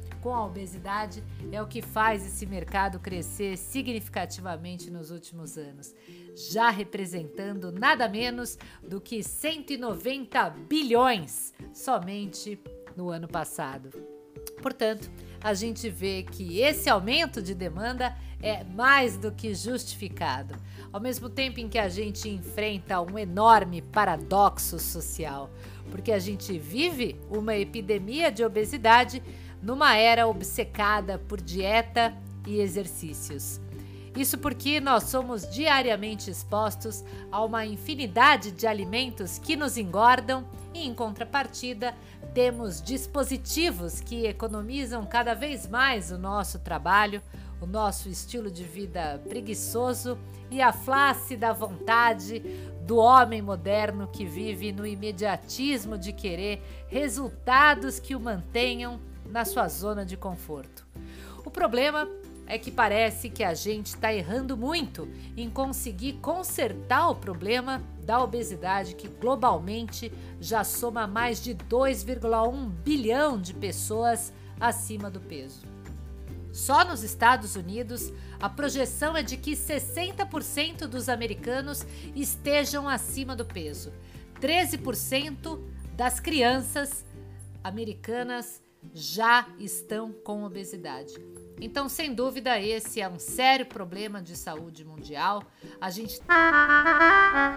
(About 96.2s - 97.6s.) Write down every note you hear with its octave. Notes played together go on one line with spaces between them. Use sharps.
F4
E4
D4
D4
E4
D4
E4
G4
C#4